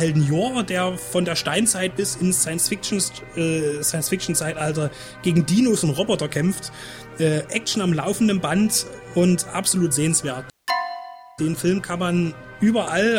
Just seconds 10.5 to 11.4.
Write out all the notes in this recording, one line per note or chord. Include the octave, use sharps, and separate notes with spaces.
F5 F#5 B5 C6 A6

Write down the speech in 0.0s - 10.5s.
Helden Jor, der von der Steinzeit bis ins Science-Fiction-Zeitalter äh, Science gegen Dinos und Roboter kämpft. Äh, Action am laufenden Band und absolut sehenswert.